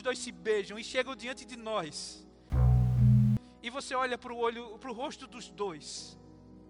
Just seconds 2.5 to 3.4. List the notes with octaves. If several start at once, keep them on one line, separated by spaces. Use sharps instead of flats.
B1
B2 G#3